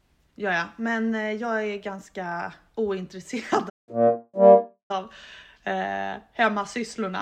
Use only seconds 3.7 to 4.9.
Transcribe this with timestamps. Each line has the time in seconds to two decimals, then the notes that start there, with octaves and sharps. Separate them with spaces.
3.91 A#2
4.36 G3 A#3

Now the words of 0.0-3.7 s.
Ja, ja, men eh, jag är ganska ointresserad